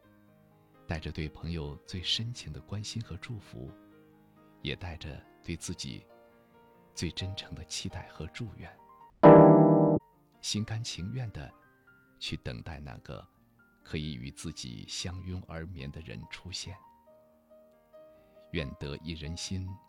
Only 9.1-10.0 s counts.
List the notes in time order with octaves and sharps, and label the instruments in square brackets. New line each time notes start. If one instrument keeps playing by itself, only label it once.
[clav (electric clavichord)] D#3 E3 G3 A#3 D4 E4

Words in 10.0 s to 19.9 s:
心甘情愿的去等待那个可以与自己相拥而眠的人出现。愿得一人心，